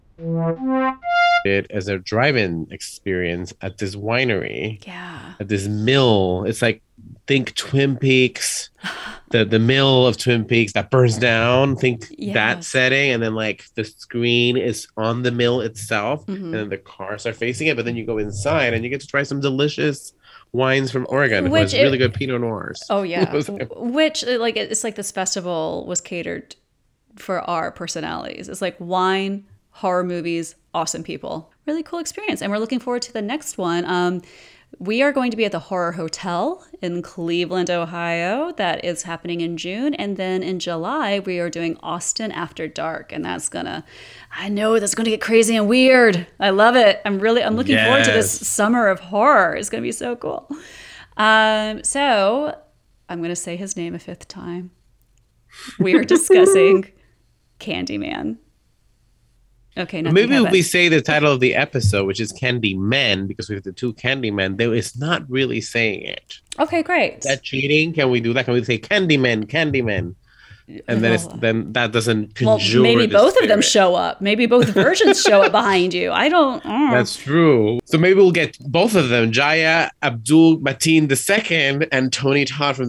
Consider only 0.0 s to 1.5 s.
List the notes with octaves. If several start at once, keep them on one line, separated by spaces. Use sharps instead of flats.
E3
C4
F5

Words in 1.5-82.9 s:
it as a drive-in experience at this winery. Yeah. at this mill. It's like think Twin Peaks, the the mill of Twin Peaks that burns down. Think that setting, and then like the screen is on the mill itself, Mhm. and then the cars are facing it. But then you go inside and you get to try some delicious wines from Oregon. Which Which it- really good Pinot Noirs. Oh yeah. Which uh, like it's like this festival was catered for our personalities. It's like wine, horror movies, awesome people. Really cool experience. And we're looking forward to the next one. Um we are going to be at the Horror Hotel in Cleveland, Ohio. That is happening in June. And then in July, we are doing Austin After Dark. And that's gonna, I know that's gonna get crazy and weird. I love it. I'm really, I'm looking forward to this summer of horror. It's gonna be so cool. Um, so I'm going to say his name a fifth time. We are discussing Candyman. Okay, Maybe if we say the title of the episode, which is Candy Men, because we have the two Candy Men, though it's not really saying it. Okay, great. Is that cheating? Can we do that? Can we say Candyman, Candyman? And then it's then that doesn't well, maybe both of them show up. Maybe both versions show up behind you. I don't. uh. That's true. So maybe we'll get both of them, Jaya Abdul Mateen II and Tony Todd from